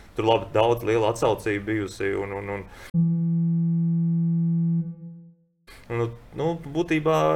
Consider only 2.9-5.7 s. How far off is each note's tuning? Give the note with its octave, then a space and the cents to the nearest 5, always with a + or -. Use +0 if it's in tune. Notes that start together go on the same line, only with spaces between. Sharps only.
E3 +25